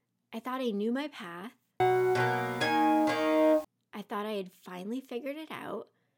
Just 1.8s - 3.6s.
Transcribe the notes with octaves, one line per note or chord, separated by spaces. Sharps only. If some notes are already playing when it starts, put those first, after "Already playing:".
Already playing: B2 F#3 F#5
B2 F#3 A#3
D#3 A#3 D#4 G#5
D#3 A#3 D#4